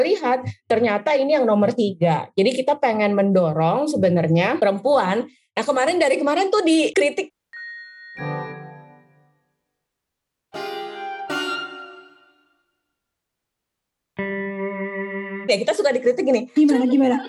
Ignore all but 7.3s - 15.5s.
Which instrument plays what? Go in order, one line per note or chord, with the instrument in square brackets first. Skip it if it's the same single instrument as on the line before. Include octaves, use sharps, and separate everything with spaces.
[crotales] F#6 A#6
[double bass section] D3 [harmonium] F3 B3 G4 [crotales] G#6 D7
[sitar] G#3 F4 [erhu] G4
[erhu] G5
[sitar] D4 F4 F#4 [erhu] F6
[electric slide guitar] G3